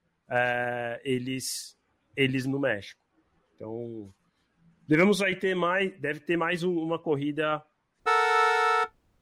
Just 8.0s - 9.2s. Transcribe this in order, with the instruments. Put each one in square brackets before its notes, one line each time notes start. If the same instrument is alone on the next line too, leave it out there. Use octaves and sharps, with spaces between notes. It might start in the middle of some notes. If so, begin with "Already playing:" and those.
[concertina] A4 A#4 F#5 E6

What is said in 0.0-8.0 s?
uh, eles, eles no México. Então, devemos aí ter mais, deve ter mais um, uma corrida